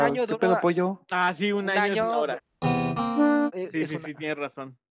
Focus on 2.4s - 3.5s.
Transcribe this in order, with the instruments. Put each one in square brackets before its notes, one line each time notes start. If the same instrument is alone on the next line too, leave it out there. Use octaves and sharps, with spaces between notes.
[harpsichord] E2 C3 B3
A#3 C4
[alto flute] D4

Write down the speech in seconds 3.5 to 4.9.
eh, Sí, es sí, una- sí, tienes razón.